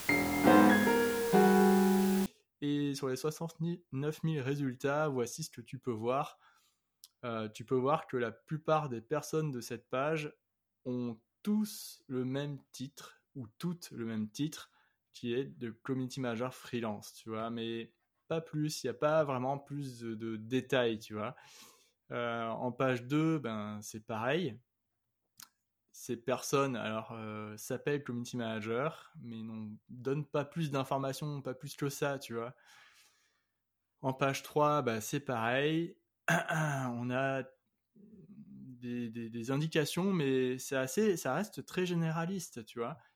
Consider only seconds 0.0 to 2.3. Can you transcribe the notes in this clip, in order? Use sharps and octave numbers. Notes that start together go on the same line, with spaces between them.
E1 C7
B1 G#2 B3 C5
G#6
A#4
G3 F#4 G#4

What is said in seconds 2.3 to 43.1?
Et sur les 69 000 résultats, voici ce que tu peux voir. Euh, tu peux voir que la plupart des personnes de cette page ont tous le même titre ou toutes le même titre qui est de community manager freelance, tu vois. Mais pas plus, il n'y a pas vraiment plus de, détails, tu vois. Euh, en page 2, ben, c'est pareil. Ces personnes, alors, euh, s'appellent community manager, mais ne donnent pas plus d'informations, pas plus que ça, tu vois. En page 3, ben, c'est pareil. On a des, indications, mais c'est assez, ça reste très généraliste, tu vois.